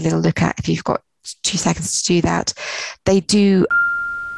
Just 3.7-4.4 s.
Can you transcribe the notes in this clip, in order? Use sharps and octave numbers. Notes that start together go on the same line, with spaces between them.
F6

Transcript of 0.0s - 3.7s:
a little look at if you've got two seconds to do that. They do